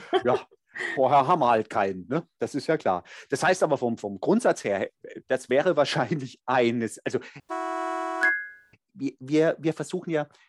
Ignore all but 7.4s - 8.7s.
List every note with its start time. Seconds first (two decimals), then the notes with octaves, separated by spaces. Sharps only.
7.50 E4 F#4
8.21 F#6 G#6 C7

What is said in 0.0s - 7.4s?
ja. Vorher haben wir halt keinen, ne? das ist ja klar. Das heißt aber vom, vom Grundsatz her, das wäre wahrscheinlich eines, also